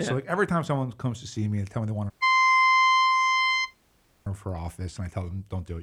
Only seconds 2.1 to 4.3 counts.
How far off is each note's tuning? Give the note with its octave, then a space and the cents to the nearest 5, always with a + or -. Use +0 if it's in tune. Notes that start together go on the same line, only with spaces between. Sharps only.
C6 -10